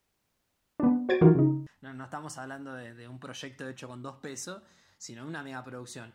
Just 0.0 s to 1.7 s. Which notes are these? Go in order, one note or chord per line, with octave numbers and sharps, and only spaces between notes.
B3 D4
F#4 C5 G#6 A6 D7
E3 F#3 D#4 F4 F#4 A#4
C#3 D#4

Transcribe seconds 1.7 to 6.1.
No, no estamos hablando de, un proyecto hecho con dos pesos, sino una mega producción.